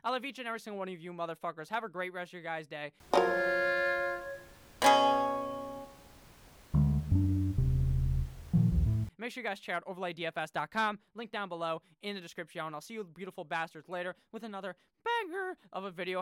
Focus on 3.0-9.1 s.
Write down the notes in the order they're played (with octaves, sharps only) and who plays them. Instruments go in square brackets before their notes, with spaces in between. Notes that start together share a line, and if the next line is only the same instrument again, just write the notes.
[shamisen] F3 F#3 A#4 [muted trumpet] F4 [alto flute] C#5
[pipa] B2 C#4 G#4
[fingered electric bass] D2 D3 G#3
F#2 D4
D#1 C3
A#2 D#3 F3
A#1 D#2
A2